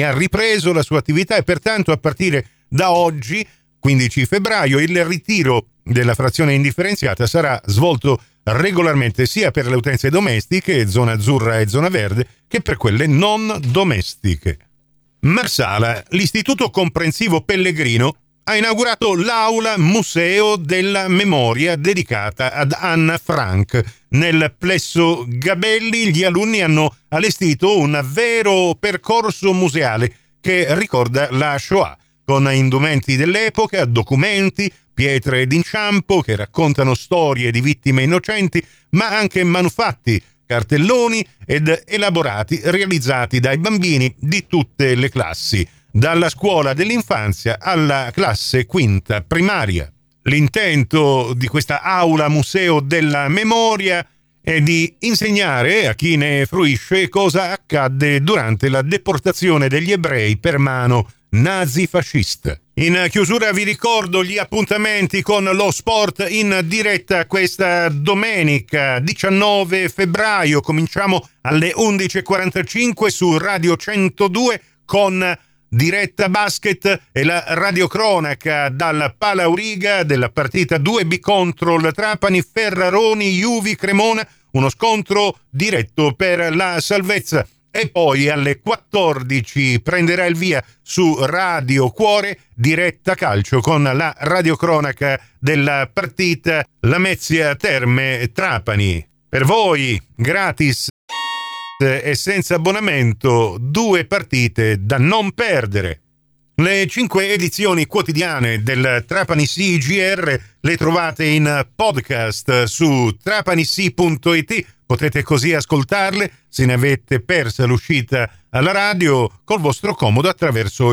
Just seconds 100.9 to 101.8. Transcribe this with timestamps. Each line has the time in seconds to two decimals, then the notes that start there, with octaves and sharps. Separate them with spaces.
101.10 A#5 C#6